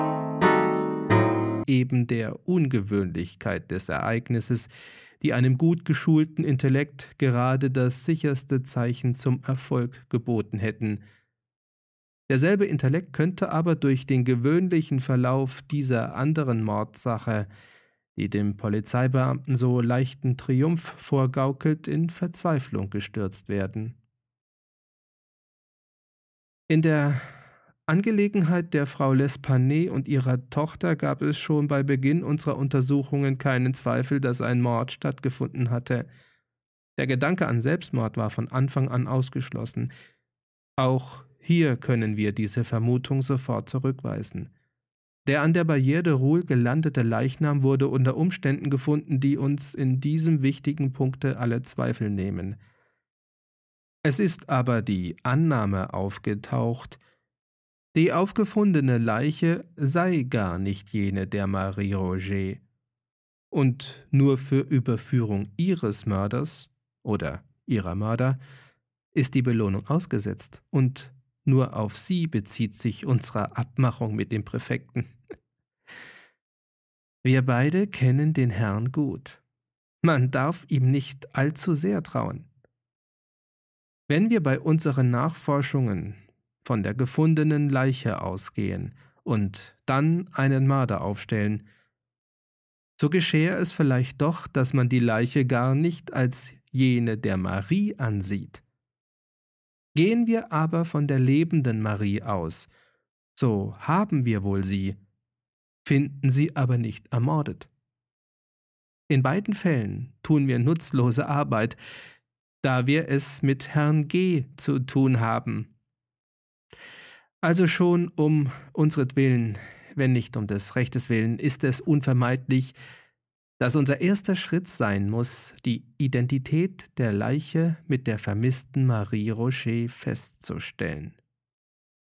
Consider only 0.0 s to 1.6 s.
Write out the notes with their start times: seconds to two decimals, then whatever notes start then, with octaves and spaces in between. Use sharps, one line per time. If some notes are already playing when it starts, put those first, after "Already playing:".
Already playing: D#3 A3 C4 D#4
0.41 G3 D#4 F#4 A4
1.10 A2 F#3 C4 D#4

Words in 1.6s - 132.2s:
eben der Ungewöhnlichkeit des Ereignisses, die einem gut geschulten Intellekt gerade das sicherste Zeichen zum Erfolg geboten hätten. Derselbe Intellekt könnte aber durch den gewöhnlichen Verlauf dieser anderen Mordsache, die dem Polizeibeamten so leichten Triumph vorgaukelt, in Verzweiflung gestürzt werden. In der Angelegenheit der Frau L'Espanaye und ihrer Tochter gab es schon bei Beginn unserer Untersuchungen keinen Zweifel, dass ein Mord stattgefunden hatte. Der Gedanke an Selbstmord war von Anfang an ausgeschlossen. Auch hier können wir diese Vermutung sofort zurückweisen. Der an der Barrière de Roule gelandete Leichnam wurde unter Umständen gefunden, die uns in diesem wichtigen Punkte alle Zweifel nehmen. Es ist aber die Annahme aufgetaucht, die aufgefundene Leiche sei gar nicht jene der Marie Roger, und nur für Überführung ihres Mörders oder ihrer Mörder ist die Belohnung ausgesetzt, und nur auf sie bezieht sich unsere Abmachung mit dem Präfekten. Wir beide kennen den Herrn gut. Man darf ihm nicht allzu sehr trauen. Wenn wir bei unseren Nachforschungen von der gefundenen Leiche ausgehen und dann einen Mörder aufstellen, so geschehe es vielleicht doch, dass man die Leiche gar nicht als jene der Marie ansieht. Gehen wir aber von der lebenden Marie aus, so haben wir wohl sie, finden sie aber nicht ermordet. In beiden Fällen tun wir nutzlose Arbeit, da wir es mit Herrn G. zu tun haben. Also schon um unsretwillen, wenn nicht um des Rechtes willen, ist es unvermeidlich, dass unser erster Schritt sein muss, die Identität der Leiche mit der vermissten Marie Rocher festzustellen.